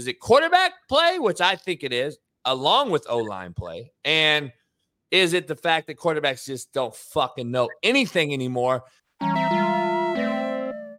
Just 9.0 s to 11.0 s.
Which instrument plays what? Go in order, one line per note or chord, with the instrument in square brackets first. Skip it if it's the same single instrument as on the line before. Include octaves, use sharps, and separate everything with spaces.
[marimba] E3 G3 [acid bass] C#4 [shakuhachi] A#5
[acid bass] C4 [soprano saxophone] E5
[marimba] G3 G#3 [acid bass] F4
[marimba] A3 B4 A#6 [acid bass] C4 [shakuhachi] D5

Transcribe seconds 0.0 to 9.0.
Is it quarterback play, which I think it is, along with O line play, and is it the fact that quarterbacks just don't fucking know anything anymore